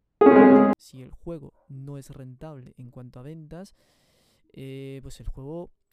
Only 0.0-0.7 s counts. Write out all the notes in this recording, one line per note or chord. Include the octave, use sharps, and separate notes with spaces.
G#3 C4 C#4 G#4